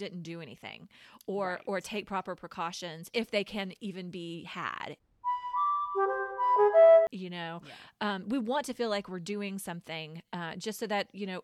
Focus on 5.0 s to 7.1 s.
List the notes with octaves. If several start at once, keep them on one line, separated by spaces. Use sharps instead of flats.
B5
D6
G4
C5
B5
G#4
E5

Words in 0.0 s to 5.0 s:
didn't do anything or Right. or take proper precautions if they can even be had.